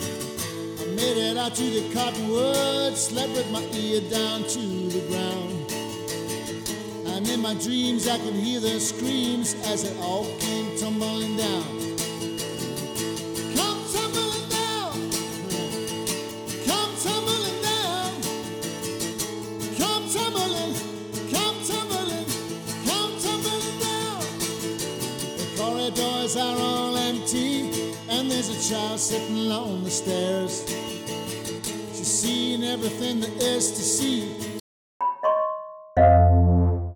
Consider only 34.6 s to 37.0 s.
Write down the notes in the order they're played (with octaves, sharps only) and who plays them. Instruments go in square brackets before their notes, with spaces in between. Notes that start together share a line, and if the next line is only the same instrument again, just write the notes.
[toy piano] B5
D#5 C6 C#6
[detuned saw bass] F2 [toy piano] C5 D#5 F5